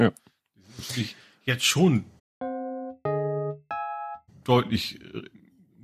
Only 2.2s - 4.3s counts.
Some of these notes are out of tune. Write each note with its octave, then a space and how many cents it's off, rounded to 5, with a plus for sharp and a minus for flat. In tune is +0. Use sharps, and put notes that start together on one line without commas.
C4 -5 C5 +0 F#5 -25
D3 +0 G#4 +0 D#5 +0
F5 -20 G#5 +0 E6 -15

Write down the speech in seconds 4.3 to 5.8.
deutlich äh,